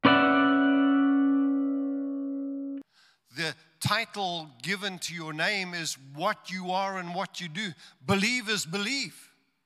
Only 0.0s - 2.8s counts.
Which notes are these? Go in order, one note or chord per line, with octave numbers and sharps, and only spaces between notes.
C#4 B4 D5 E5 F#5